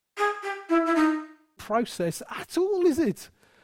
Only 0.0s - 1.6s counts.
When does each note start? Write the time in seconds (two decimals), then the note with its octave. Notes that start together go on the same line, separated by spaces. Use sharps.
0.17 G#4
0.42 G4
0.69 E4
0.86 E4
0.95 D#4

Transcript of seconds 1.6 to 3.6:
process at all, is it?